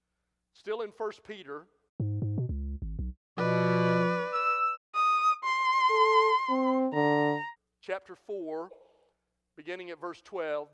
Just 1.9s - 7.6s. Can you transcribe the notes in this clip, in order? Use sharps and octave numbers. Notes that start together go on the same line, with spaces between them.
G#2
G#2
B2
C#2
G#1
B1
B2 F3 B4 D5
E6
D#6
C6
A4
C4
D3 A#5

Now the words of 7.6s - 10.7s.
chapter 4, beginning at verse 12.